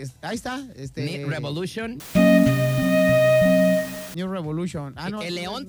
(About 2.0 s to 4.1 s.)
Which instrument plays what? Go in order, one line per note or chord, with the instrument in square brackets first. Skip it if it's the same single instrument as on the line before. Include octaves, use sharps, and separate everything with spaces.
[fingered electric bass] F#3 A#3 C#4 [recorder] D#5
[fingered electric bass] C3 [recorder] D#5
[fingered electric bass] F#3 C4
C3
F#3 C4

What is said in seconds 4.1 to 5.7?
New Revolution. Ah, no, el León no.